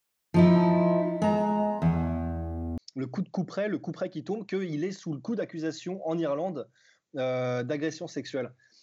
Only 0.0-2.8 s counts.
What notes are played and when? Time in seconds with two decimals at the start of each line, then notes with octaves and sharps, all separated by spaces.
0.34 F3 D#4 E4
1.22 G#3 A#5
1.82 E2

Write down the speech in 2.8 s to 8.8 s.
le coup de coup près, le coup près qui tombe, qu'il est sous le coup d'accusation en Irlande euh, d'agression sexuelle.